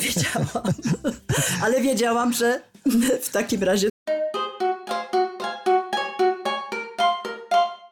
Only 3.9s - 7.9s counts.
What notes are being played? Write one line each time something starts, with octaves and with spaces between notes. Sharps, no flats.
D#4
G#4 C5
F#4
C5 F5 G#5
F#4
C5 F5 G#5
F#4
C#5 G#5
F#4
C#5 G#5
A#4
F5 C6
A#4
F5 C6